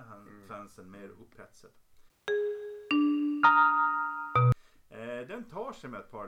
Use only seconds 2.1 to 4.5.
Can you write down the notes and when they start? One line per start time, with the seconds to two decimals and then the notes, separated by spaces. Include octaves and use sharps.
2.28 G#4
2.91 D4
3.43 A#5 D#6 F6
4.36 B2